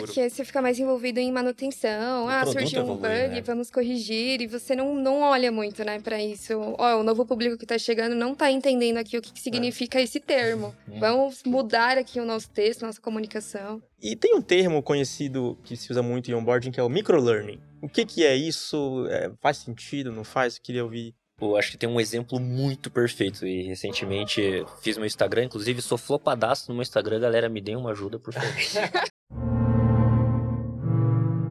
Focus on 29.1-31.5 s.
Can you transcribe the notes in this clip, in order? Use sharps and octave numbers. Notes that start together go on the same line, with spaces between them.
G1 D#2 A#2 A3 C4
A#2 C#3 E3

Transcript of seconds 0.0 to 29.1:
porque você fica mais envolvido em manutenção. O ah, surgiu um evolui, bug, né? vamos corrigir. E você não, não olha muito, né, pra isso. Ó, o novo público que tá chegando não tá entendendo aqui o que, que significa esse termo. Hum. Vamos mudar aqui o nosso texto, nossa comunicação. E tem um termo conhecido que se usa muito em onboarding que é o microlearning. O que que é isso? É, faz sentido? Não faz? Eu queria ouvir. Pô, acho que tem um exemplo muito perfeito. E recentemente fiz meu Instagram, inclusive sou flopadaço no meu Instagram, galera, me dê uma ajuda, por favor.